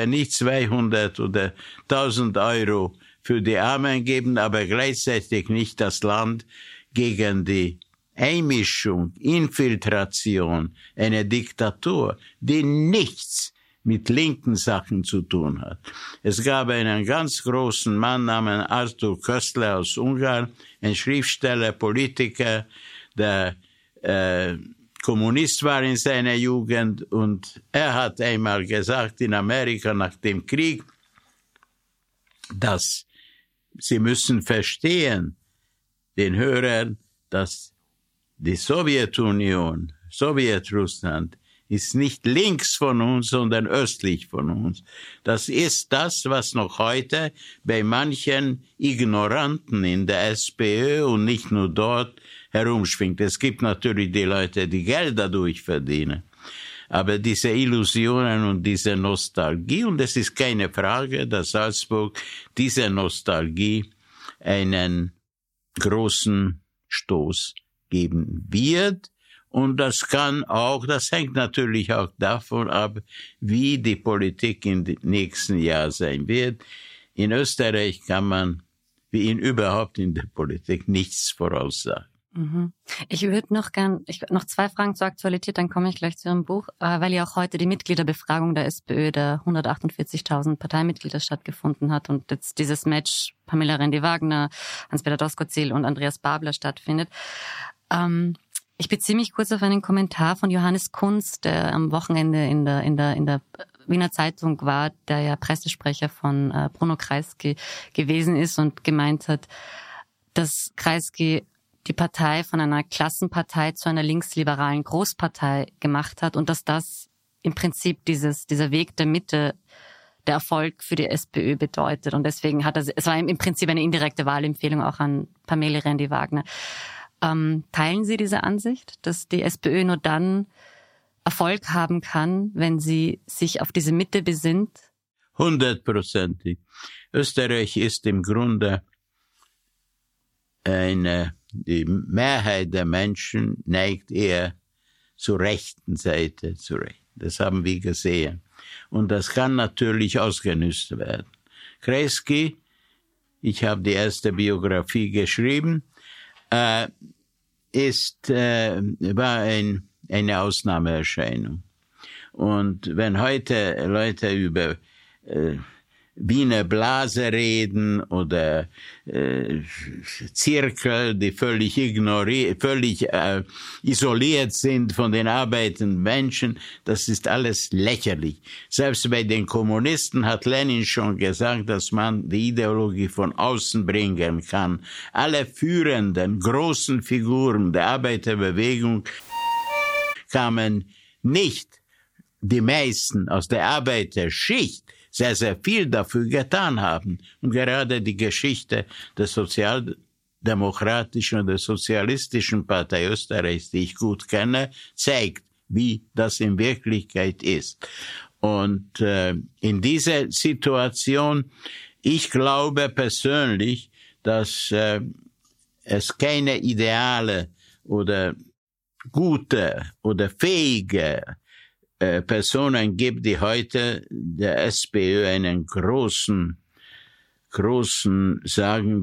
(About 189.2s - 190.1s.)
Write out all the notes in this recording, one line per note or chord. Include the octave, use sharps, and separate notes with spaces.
A#5
D5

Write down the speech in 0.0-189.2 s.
nicht 200 oder 1000 Euro für die Armen geben, aber gleichzeitig nicht das Land gegen die Einmischung, Infiltration, eine Diktatur, die nichts mit linken Sachen zu tun hat. Es gab einen ganz großen Mann namens Arthur Köstler aus Ungarn, ein Schriftsteller, Politiker, der äh, Kommunist war in seiner Jugend und er hat einmal gesagt in Amerika nach dem Krieg, dass sie müssen verstehen, den Hörern, dass die Sowjetunion, Sowjetrussland ist nicht links von uns, sondern östlich von uns. Das ist das, was noch heute bei manchen Ignoranten in der SPÖ und nicht nur dort herumschwingt. Es gibt natürlich die Leute, die Geld dadurch verdienen. Aber diese Illusionen und diese Nostalgie, und es ist keine Frage, dass Salzburg diese Nostalgie einen großen Stoß geben wird, und das kann auch, das hängt natürlich auch davon ab, wie die Politik in den nächsten Jahren sein wird. In Österreich kann man, wie in überhaupt in der Politik, nichts voraussagen. Mhm. Ich würde noch gern, ich noch zwei Fragen zur Aktualität, dann komme ich gleich zu Ihrem Buch, äh, weil ja auch heute die Mitgliederbefragung der SPÖ der 148.000 Parteimitglieder stattgefunden hat und jetzt dieses Match Pamela Rendi-Wagner, Hans-Peter Doskozil und Andreas Babler stattfindet. Ähm, ich beziehe mich kurz auf einen Kommentar von Johannes Kunz, der am Wochenende in der, in der, in der Wiener Zeitung war, der ja Pressesprecher von äh, Bruno Kreisky gewesen ist und gemeint hat, dass Kreisky die Partei von einer Klassenpartei zu einer linksliberalen Großpartei gemacht hat und dass das im Prinzip dieses, dieser Weg der Mitte der Erfolg für die SPÖ bedeutet. Und deswegen hat er, es war im Prinzip eine indirekte Wahlempfehlung auch an Pamela Rendi-Wagner. Ähm, teilen Sie diese Ansicht, dass die SPÖ nur dann Erfolg haben kann, wenn sie sich auf diese Mitte besinnt? Hundertprozentig. Österreich ist im Grunde eine, die Mehrheit der Menschen neigt eher zur rechten Seite zurecht. Das haben wir gesehen. Und das kann natürlich ausgenützt werden. Kreisky, ich habe die erste Biografie geschrieben, äh, ist, äh, war ein, eine Ausnahmeerscheinung. Und wenn heute Leute über äh, Wiener Blase reden oder äh, Zirkel, die völlig ignoriert, völlig äh, isoliert sind von den arbeitenden Menschen, das ist alles lächerlich. Selbst bei den Kommunisten hat Lenin schon gesagt, dass man die Ideologie von außen bringen kann. Alle führenden großen Figuren der Arbeiterbewegung